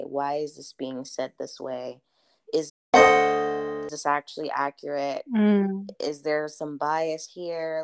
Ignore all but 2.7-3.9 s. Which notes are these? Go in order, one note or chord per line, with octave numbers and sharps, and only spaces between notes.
D2 C5 D#5 F#5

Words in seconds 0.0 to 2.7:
why is this being said this way? Is